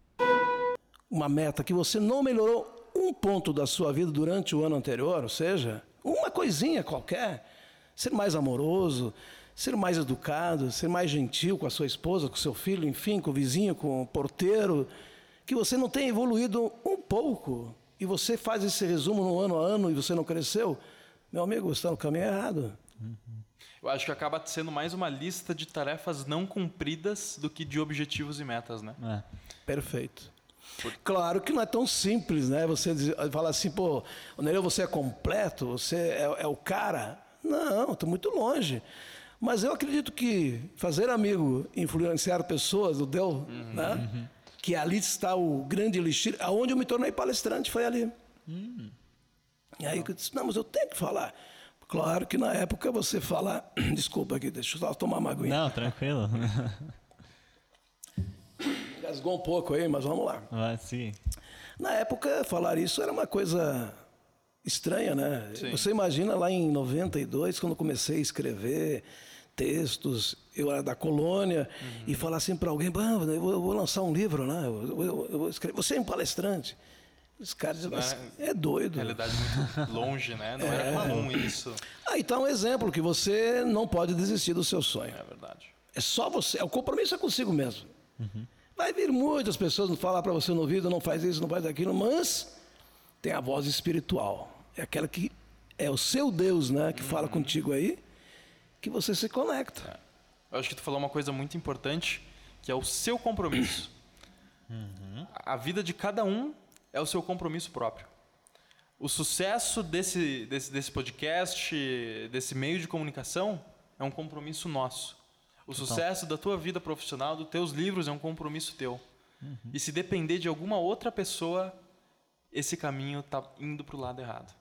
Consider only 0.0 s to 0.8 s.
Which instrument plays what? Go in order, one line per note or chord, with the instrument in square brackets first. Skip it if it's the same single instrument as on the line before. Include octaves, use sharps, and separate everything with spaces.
[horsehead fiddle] B4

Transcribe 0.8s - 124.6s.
uma meta que você não melhorou um ponto da sua vida durante o ano anterior, ou seja, uma coisinha qualquer, ser mais amoroso, ser mais educado, ser mais gentil com a sua esposa, com o seu filho, enfim, com o vizinho, com o porteiro, que você não tenha evoluído um pouco e você faz esse resumo no ano a ano e você não cresceu, meu amigo, você está no caminho errado. Eu acho que acaba sendo mais uma lista de tarefas não cumpridas do que de objetivos e metas, né? É. Perfeito. Claro que não é tão simples, né? Você diz- fala assim, pô, Nereu, você é completo, você é, é o cara. Não, estou muito longe. Mas eu acredito que fazer amigo, influenciar pessoas, o Deu, né? Que ali está o grande elixir, aonde eu me tornei palestrante, foi ali. E aí eu disse, não, mas eu tenho que falar. Claro que na época você fala, desculpa aqui, deixa eu só tomar uma aguinha. Não, tranquilo. Gasgou um pouco aí, mas vamos lá. Ah, sim. Na época, falar isso era uma coisa estranha, né? Sim. Você imagina lá em 92, quando eu comecei a escrever textos, eu era da colônia, e falar assim para alguém, "Bah, eu vou, eu vou lançar um livro, né? Eu, eu- eu vou escrever. Você é um palestrante. Os caras dizem, "Mas é- é doido. Realidade muito longe, né? Não É. era comum isso. Aí está um exemplo que você não pode desistir do seu sonho. É verdade. É só você. O compromisso é consigo mesmo. Vai vir muitas pessoas falar para você no ouvido, não faz isso, não faz aquilo, mas tem a voz espiritual. É aquela que é o seu Deus, né, que fala contigo aí, que você se conecta. Eu acho que tu falou uma coisa muito importante, que é o seu compromisso. A vida de cada um é o seu compromisso próprio. O sucesso desse, desse, desse podcast, desse meio de comunicação, é um compromisso nosso. O sucesso da tua vida profissional, dos teus livros, é um compromisso teu. E se depender de alguma outra pessoa, esse caminho está indo para o lado errado.